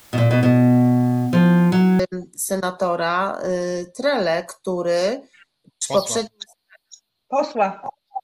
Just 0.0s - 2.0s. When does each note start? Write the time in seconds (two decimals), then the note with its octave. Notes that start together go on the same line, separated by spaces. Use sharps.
0.13 B2
0.18 A#2
0.31 B2
0.43 B2
1.33 F3
1.72 F#3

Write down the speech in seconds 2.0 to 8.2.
senatora y, Trele, który Posła. poprzedni Posła.